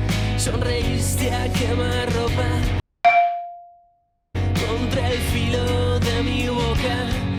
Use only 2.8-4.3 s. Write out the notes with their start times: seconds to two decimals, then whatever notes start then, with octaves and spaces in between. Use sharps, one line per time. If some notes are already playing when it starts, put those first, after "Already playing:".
3.05 F5